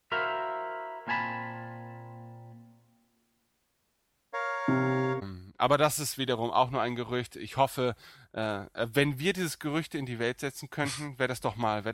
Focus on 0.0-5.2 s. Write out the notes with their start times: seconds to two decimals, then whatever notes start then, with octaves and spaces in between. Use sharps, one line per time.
0.12 E4 F#4 A#4 C5 E5 F5
1.07 A#2 A#3 C4 G#5 A5 B5
4.33 A#4 C#5 F5
4.68 C3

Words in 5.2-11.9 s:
Ähm, aber das ist wiederum auch nur ein Gerücht. Ich hoffe, äh, wenn wir dieses Gerücht in die Welt setzen könnten, wäre das doch mal, wäre